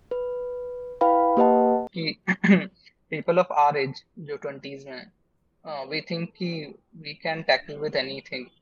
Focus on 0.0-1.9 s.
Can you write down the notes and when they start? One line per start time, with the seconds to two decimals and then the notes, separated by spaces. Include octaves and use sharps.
0.11 B4
1.01 E4 B4 F5 G5 B5
1.37 A#3 G4 B4 D#5 F#5 A5